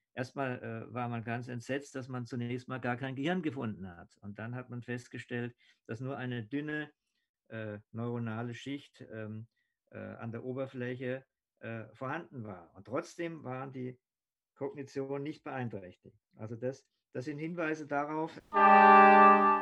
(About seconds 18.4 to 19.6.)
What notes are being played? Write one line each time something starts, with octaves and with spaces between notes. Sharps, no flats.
G#3 D4 G4 A5 D6